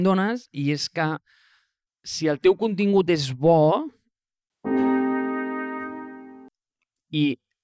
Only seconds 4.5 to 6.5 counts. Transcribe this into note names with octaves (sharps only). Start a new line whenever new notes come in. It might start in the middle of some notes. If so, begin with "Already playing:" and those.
A3 C4 D#4 G4